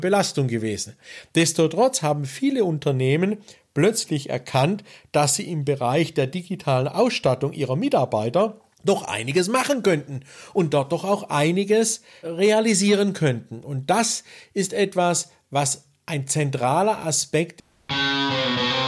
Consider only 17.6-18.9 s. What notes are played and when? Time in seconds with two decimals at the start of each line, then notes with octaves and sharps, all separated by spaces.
17.91 C#3
18.31 C3
18.44 B2
18.57 B2
18.70 C3